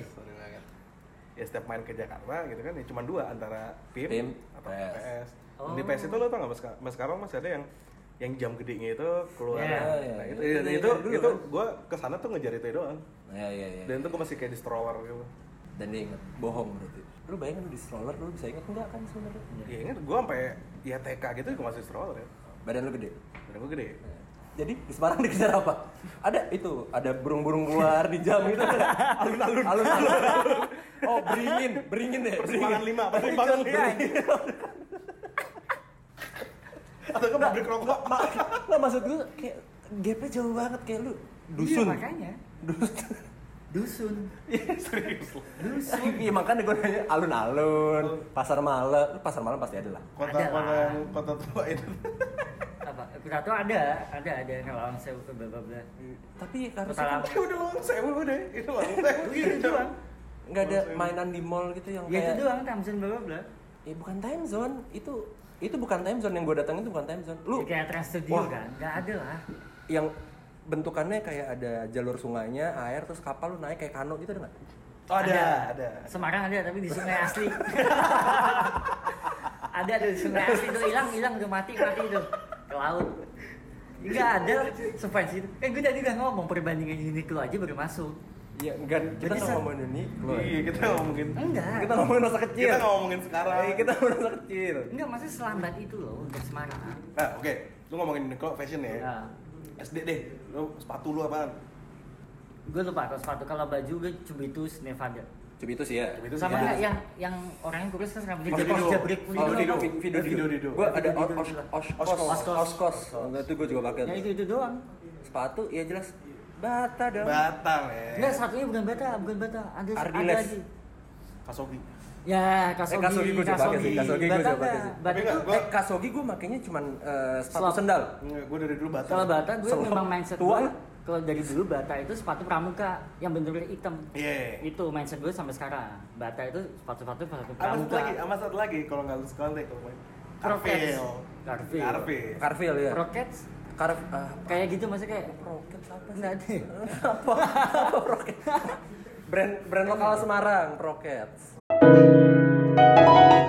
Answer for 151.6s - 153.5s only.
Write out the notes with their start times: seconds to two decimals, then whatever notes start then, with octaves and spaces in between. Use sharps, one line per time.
151.70 E5
151.81 C#3 E3 A#3 D#4 B4 D#5
152.77 D#5 F#5
152.97 E5 G#5
153.07 B5
153.16 F#5 A#5
153.31 A#5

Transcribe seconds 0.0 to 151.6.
Eh. Sorry banget. Ya setiap main ke Jakarta gitu kan, ya cuma dua antara PIM, PIM, atau PS. PS. Oh. Di PS itu lo tau nggak mas, mas sekarang masih ada yang yang jam gedenya itu keluar. Iya, Nah, iya. itu, Itu itu, dari itu, dulu itu kan? gue ke sana tuh ngejar itu doang. Ya, ya, ya. Dan itu gue masih kayak di stroller gitu. dan dia inget bohong berarti lu bayangin lu di stroller lu bisa inget enggak kan sebenarnya Ya ingat gue sampai ya TK gitu gue masih stroller ya. badan lu gede Dan gue gede. jadi di Semarang dikejar apa ada itu ada burung-burung keluar di jam itu alun-alun alun-alun oh beringin beringin deh Persimpangan beringin. lima, persimpangan lima. Atau kan pabrik rokok. Ma- nggak maksud gue kayak gapnya jauh banget kayak lu dusun Iya, makanya. dusun Dusun. Serius. Dusun. iya makanya gue nanya alun-alun pasar malam Lu pasar malam pasti ada lah Kota kota yang kota tua itu. Apa? Pirato ada, ada ada Rawang Sewu ke bla bla bla. tapi Kota harusnya kan. Ya udah long sewu udah. Itu long sewu. Itu doang. nggak ada mainan di mall gitu yang Ya kayak itu doang Tamsun bla bla bla. Eh bukan time zone, itu itu bukan time zone yang gue datang itu bukan time zone. Lu Ya, kayak Trans Studio Wah. kan? Nggak ada lah. yang bentukannya kayak ada jalur sungainya, air terus kapal lu naik kayak kano gitu ada nggak? Oh, ada, ada. Semarang ada tapi di sungai asli. ada tuh di sungai asli tuh hilang hilang udah mati mati tuh ke laut. Enggak ada sefans itu. Eh gue tadi udah ngomong perbandingan Uniqlo aja baru masuk. Iya, enggak. Kita Jadi nggak ngomongin ini. Iya, kita ngomongin. Enggak. Kita ngomongin masa kecil. Kita ngomongin sekarang. Iya, kita ngomongin masa kecil. Enggak, maksudnya selambat itu loh untuk Semarang. Nah, oke. Lu ngomongin Uniqlo fashion ya. Nah, SD deh. Lu sepatu lu apaan? gue lupa kalau sepatu kalau baju gue Cubitus Nevada. Coba itu sih ya. Itu Sama sih. nggak yang yang orangnya kurus kan rambutnya Oh, jabrik Dido. jabrik Oh, Dido, Dido. Vid- Vido, Vido, Dido. Gue ada Dido. os, os, Oskos. os, oskos. Enggak itu gue juga pakai. Ya itu itu doang. Sepatu, ya jelas. Bata dong. Batang ya. Enggak, satunya bukan bata, bukan bata. Ada ada lagi. Kasogi. Ya, Kasogi. Eh, Kasogi gua juga pakai sih, Kasogi gua Bata juga pakai sih. Bata enggak, Eh, Kasogi gue makainya cuman eh, sepatu sendal. Enggak, gue dari dulu Batang. kalau Bata gue memang mindset Tua. gue kalau dari dulu Bata itu sepatu pramuka yang bener-bener hitam. Iya. Itu mindset gue sampai sekarang. Bata itu sepatu-sepatu sepatu Sama satu pramuka. lagi, sama satu lagi kalau nggak lu sekolah deh kalau main. Rockets. Carvel. Carvel. Carvel. Carvel ya. Rockets Carv ah, kayak gitu maksudnya kayak Rocket apa sih? enggak ada. apa? Apa Rocket? Brand brand lokal Semarang, Rockets.